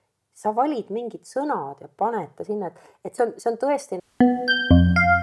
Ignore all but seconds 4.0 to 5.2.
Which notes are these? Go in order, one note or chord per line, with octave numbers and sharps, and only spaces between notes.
B3
G6
F2
F5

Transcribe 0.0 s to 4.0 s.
sa valid mingid sõnad ja paned ta sinna, et, et see on, see on tõesti